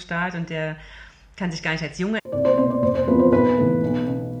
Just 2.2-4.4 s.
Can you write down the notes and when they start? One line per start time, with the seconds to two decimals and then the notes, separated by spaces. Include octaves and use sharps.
2.25 C5
2.32 C2 D5
2.45 C5
2.58 B2 C5
2.70 D5
2.82 F1 C5
2.95 C5
3.07 E2 C3 F3 B4
3.19 C5
3.32 B1 B4
3.58 A2 E3
3.83 B1
4.08 B2